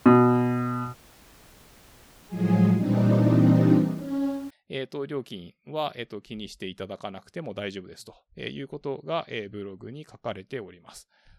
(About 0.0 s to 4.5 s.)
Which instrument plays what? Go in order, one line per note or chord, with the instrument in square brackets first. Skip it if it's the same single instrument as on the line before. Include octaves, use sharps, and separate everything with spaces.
[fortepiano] B2
[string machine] A2 F3 F#3 G#3 G#4
A#2 E3 G3 C4 D4 D#4
C#4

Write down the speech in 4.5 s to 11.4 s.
えっ、ー、と、料金は、えっ、ー、と、気にしていただかなくても大丈夫ですということが、え、ブログに書かれております。